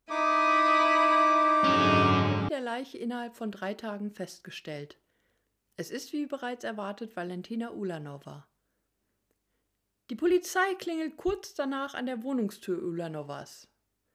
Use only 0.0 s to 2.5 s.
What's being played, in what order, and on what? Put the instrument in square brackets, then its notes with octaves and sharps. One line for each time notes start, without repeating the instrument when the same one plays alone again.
[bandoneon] D#4 [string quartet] E4 D#6 [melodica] D6
[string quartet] G#2 D3 G#3 [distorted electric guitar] F#3 C#4